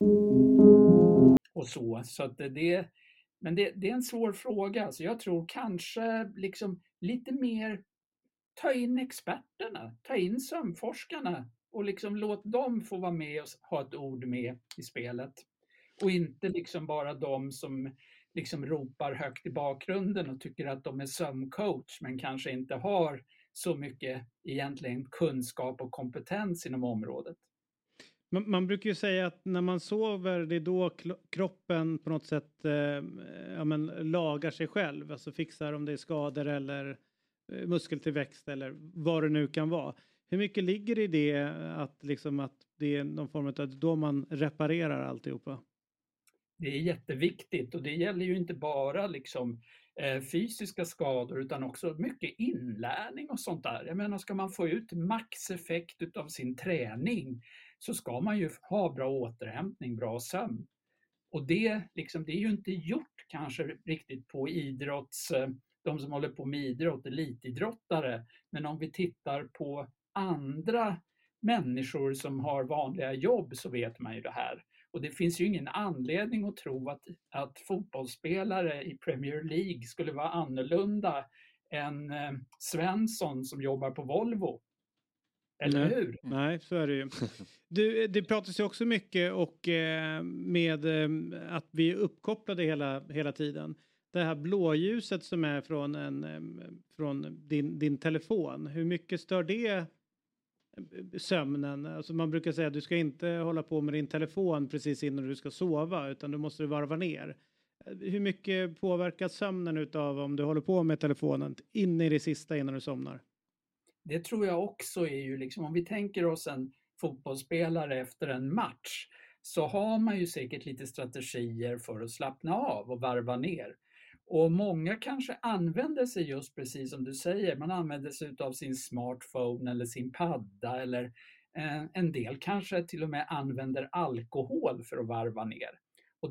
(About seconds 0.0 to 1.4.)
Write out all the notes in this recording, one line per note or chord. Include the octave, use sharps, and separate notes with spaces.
G#3
C3
G#3
F3
C3